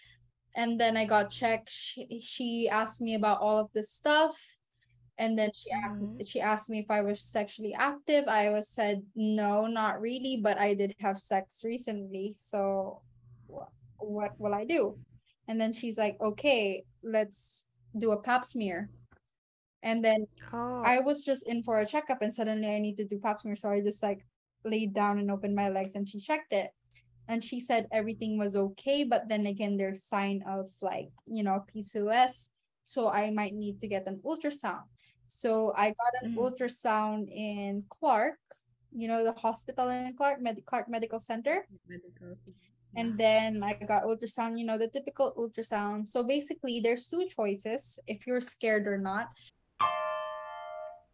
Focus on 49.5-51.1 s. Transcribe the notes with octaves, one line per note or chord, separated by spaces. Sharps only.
D#5 F5 A5 C6 D6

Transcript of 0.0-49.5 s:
and then i got checked she, she asked me about all of this stuff and then she asked, Mhm. she asked me if I was sexually active. I was said no, not really, but I did have sex recently. So what will I do? And then she's like, okay, let's do a pap smear. And then Oh, I was just in for a checkup and suddenly I need to do pap smear. So I just like laid down and opened my legs and she checked it. And she said everything was okay, but then again, there's sign of like, you know, PCOS. So I might need to get an ultrasound. So I got an Mhm. ultrasound in Clark, you know, the hospital in Clark, Med- Clark Medical Center. medical. And then I got ultrasound, you know, the typical ultrasound. So basically there's two choices if you're scared or not.